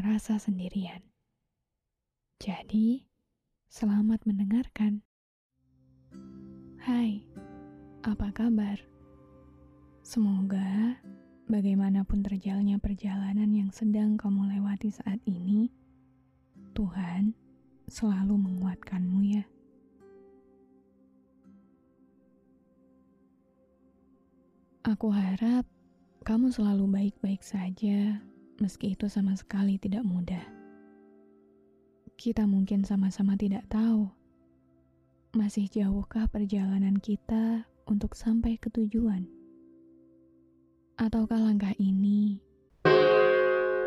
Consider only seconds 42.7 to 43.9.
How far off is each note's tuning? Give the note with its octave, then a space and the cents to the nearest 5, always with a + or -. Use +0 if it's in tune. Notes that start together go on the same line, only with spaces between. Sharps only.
G#3 +15 F#4 +0 C5 +0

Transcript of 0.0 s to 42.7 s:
ngerasa sendirian. Jadi, Selamat mendengarkan. Hai, apa kabar? Semoga bagaimanapun terjalannya perjalanan yang sedang kamu lewati saat ini, Tuhan selalu menguatkanmu ya. Aku harap kamu selalu baik-baik saja, meski itu sama sekali tidak mudah kita mungkin sama-sama tidak tahu masih jauhkah perjalanan kita untuk sampai ke tujuan, ataukah langkah ini